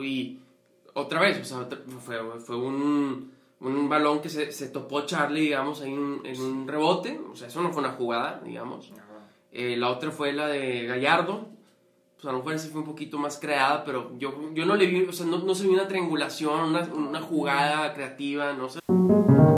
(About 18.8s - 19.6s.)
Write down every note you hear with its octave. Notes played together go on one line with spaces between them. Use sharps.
F#3
G#3
C#3
D#3